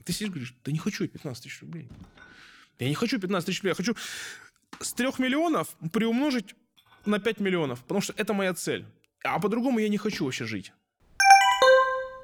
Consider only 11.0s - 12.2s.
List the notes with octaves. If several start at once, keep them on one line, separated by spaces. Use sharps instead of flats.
G5
G5
B5
B5
C5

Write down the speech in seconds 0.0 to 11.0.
Ты сидишь и говоришь, да не хочу я 15 тысяч рублей. Я не хочу 15 тысяч рублей, я хочу с 3 миллионов приумножить на 5 миллионов, потому что это моя цель. А по-другому я не хочу вообще жить.